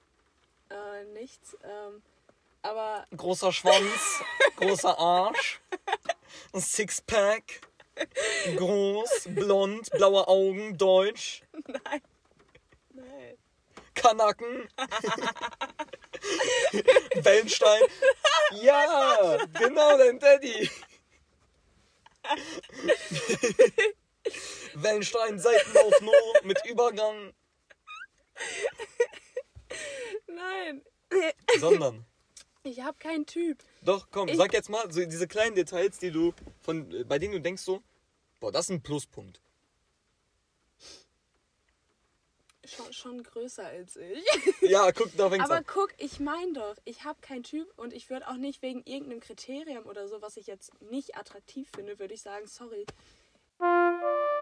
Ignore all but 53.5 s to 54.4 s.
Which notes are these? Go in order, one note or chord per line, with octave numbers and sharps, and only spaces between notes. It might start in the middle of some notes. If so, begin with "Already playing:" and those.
F4
D5